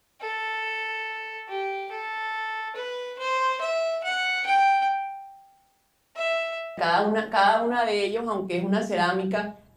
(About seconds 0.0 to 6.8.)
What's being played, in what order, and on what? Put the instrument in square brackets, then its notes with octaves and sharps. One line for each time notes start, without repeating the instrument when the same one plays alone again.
[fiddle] A4
G4
A4
B4
C5
E5
F#5
G5
E5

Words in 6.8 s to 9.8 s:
Cada una, cada una de ellos, aunque es una cerámica,